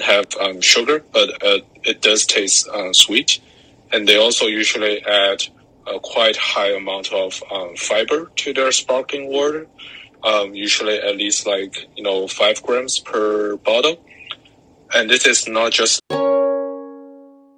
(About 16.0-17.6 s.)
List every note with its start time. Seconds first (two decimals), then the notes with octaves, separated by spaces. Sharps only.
16.10 C#4 A#4 C#5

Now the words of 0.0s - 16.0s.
have um, sugar, but uh, it does taste uh, sweet. And they also usually add a quite high amount of um, fiber to their sparkling water. Um, usually at least like you know five grams per bottle. And this is not just